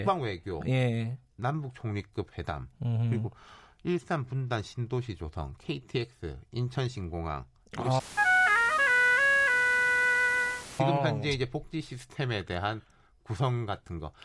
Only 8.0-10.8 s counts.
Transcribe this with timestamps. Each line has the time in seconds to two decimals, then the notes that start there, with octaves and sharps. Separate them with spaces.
8.18 G#5
8.25 F#5
8.47 G#4
8.55 A#4
8.70 D#5
8.78 C#5
8.87 B4
9.18 C#5
9.48 B4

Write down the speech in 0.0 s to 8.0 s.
국방 외교, 예. 남북 총리급 회담, 음흠. 그리고 일산 분단 신도시 조성, KTX, 인천 신공항, 그리고 아.